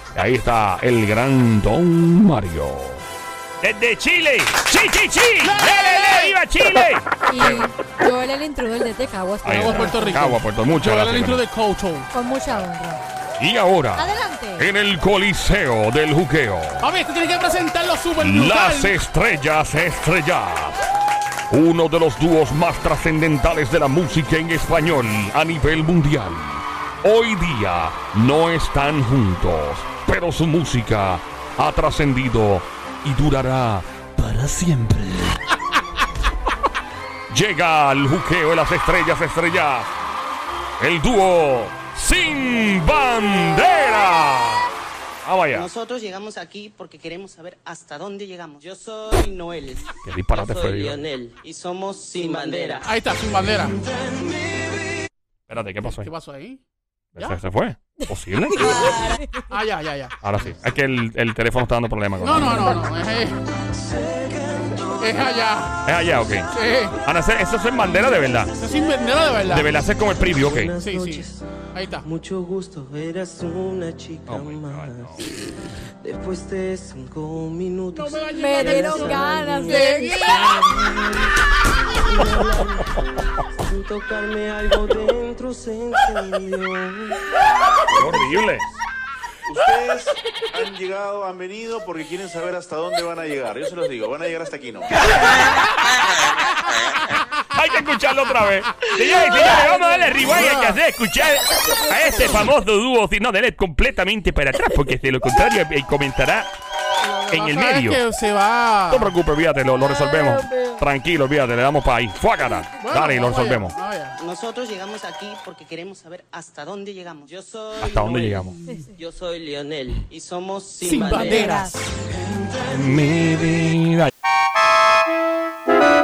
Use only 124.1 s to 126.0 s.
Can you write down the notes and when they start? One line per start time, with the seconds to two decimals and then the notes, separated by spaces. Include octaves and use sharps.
124.24 G5 A#5 C#6
124.55 E5 G#5 A5 C6 C#6 D#6
125.07 E4
125.68 C4 E4 F4 G#4
125.80 D4 E4 F#5 B5 D#6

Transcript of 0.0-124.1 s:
Ahí está el gran Don Mario. Desde Chile. ¡Le, le, le! ¡Viva Chile! Y Joel el intruder desde Caguas, Ahí Cagua, está. Puerto Rico. Puerto Muchas Joel, el gracias. intro de Cocho. con mucha honra. Y ahora, Adelante. en el Coliseo del Juqueo. A ver, tú tienes que presentarlo super Las estrellas estrelladas. Uno de los dúos más trascendentales de la música en español a nivel mundial. Hoy día no están juntos, pero su música ha trascendido y durará para siempre. Llega al juqueo de las estrellas estrellas. El dúo Sin Bandera. Vamos allá. Nosotros llegamos aquí porque queremos saber hasta dónde llegamos. Yo soy Noel. Qué disparate Yo soy. Lionel. Y somos Sin Bandera. Ahí está, sin bandera. Espérate, ¿qué pasó ahí? ¿Qué pasó ahí? ¿Se, se fue? ¿Posible? Ah, ya, ya, ya. Ahora sí. Es que el, el teléfono está dando problemas. con No, la- no, no, no. Es, allá. Es allá, ok. Sí. Ahora, ¿eso eso es en bandera de verdad? Eso es sin bandera de verdad. De verdad, es como el preview, ok. Sí, sí. Ahí está. Mucho gusto, eras una chica Oh más. Después de cinco minutos. Me dieron ganas de. Sin tocarme algo dentro se encendió. Horrible. Ustedes han llegado, han venido porque quieren saber hasta dónde van a llegar. Yo se los digo, van a llegar hasta aquí, ¿no? Hay que escucharlo otra vez. Señores señores, vamos a darle rewind. Hay que hacer escuchar a este famoso dúo. Si no, denle completamente para atrás, porque de lo contrario, él comenzará en el medio. que se va. No te preocupes, olvídate, lo, lo resolvemos. Tranquilo, olvídate, le damos para ahí. Fuácata. Bueno, Dale, y lo resolvemos. Nosotros llegamos aquí porque queremos saber hasta dónde llegamos. Yo soy ¿Hasta dónde Noel. llegamos? Yo soy Lionel y somos Sin, Sin banderas. Mi vida.